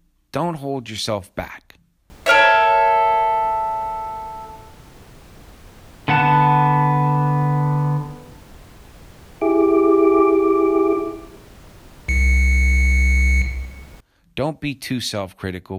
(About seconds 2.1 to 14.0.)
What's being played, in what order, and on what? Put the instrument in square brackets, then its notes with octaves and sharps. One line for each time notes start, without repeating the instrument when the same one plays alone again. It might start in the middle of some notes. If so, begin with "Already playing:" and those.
[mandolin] A4 A#4 C#5 E5
[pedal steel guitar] D3 B3 F#5 A5
[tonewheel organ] E4 G4 G#4 D6
[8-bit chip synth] C2 C#7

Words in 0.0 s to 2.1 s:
don't hold yourself back.